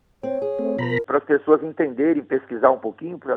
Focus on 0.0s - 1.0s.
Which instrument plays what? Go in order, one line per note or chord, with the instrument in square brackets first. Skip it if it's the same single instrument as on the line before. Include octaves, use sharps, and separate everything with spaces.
[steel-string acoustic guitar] C4 [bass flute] C#5
[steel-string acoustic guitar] G#4
[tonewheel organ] A3 C4
[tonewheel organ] B2 A#5 B5 [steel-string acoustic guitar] F3 B4
[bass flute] A#4